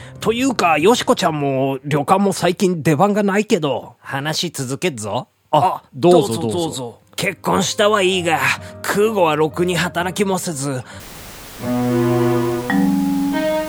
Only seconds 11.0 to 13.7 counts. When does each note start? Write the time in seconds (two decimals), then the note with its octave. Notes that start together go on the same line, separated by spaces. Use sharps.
11.59 B2 B3
11.90 F4
12.70 F3 G3 C#4 A6
13.33 D#4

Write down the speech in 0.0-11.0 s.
というか、よしこちゃんも旅館も最近出番がないけど、話続けっぞ。あどうぞどうぞ結婚したはいいが、空母はろくに働きもせず、